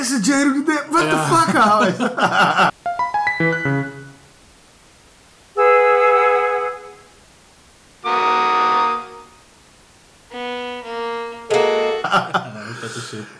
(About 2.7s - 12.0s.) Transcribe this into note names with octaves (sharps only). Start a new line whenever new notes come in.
F5
B5
G#5
B6
E3
F#6
C#3
G#4 B4 F#5 E6
A#3 F#4 D#6
B3
A#3
G#3 A#3 F#4 A4